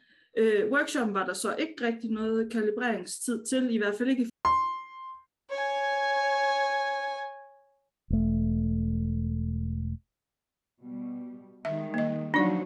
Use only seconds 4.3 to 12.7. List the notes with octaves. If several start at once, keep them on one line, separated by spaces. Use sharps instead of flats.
C6
C#5 G#5
E1 A3
B2 G3
D#3 G3 G#3 E5
A#3 D#5
F3 F#3 D4 D#4 F#4 D5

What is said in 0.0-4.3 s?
Øh, workshoppen var der så ikke rigtig noget kalibreringstid til, i hvert fald ikke i